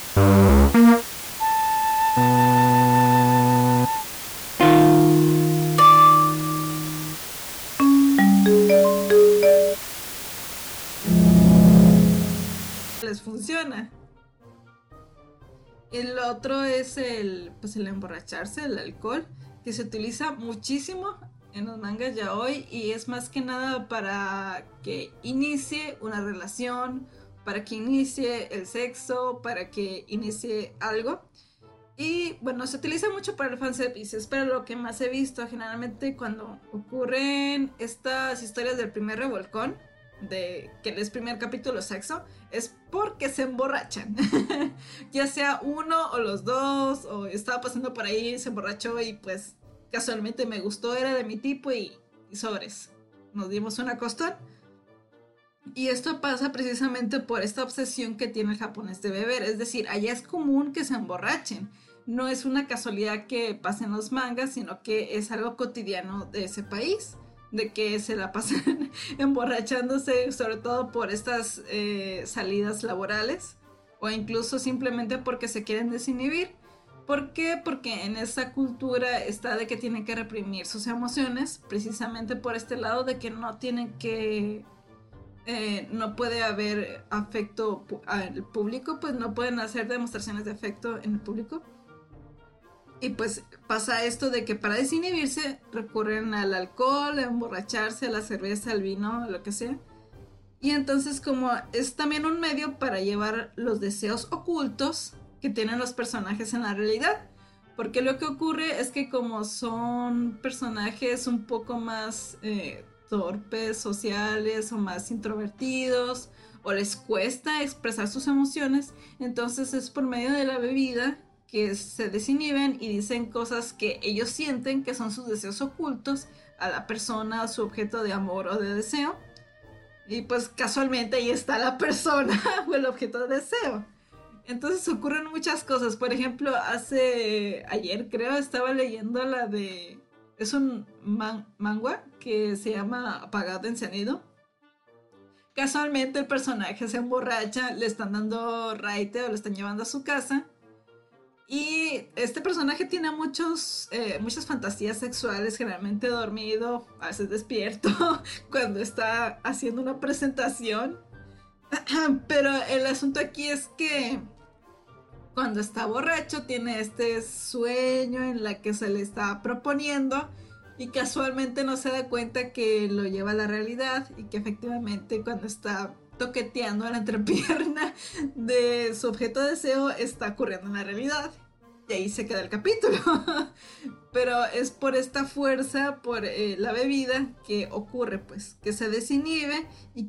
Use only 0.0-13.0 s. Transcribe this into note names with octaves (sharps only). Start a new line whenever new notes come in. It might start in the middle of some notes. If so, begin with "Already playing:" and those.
G2
C#2
A#3
A5
B2
D#3 F4
D5
C#4
G3
G#4
D5
C6
G#4
D5
C#2 F#2 B2 E3 F3 G#3